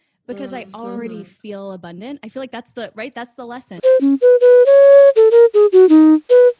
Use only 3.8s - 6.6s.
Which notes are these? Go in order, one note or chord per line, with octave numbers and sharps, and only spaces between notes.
C5
C#4
B4
B4
C#5
A4
A#4
G#4
F#4
D#4
B4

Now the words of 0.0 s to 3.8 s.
Because I already mm-hmm. feel abundant. I feel like that's the right, that's the lesson.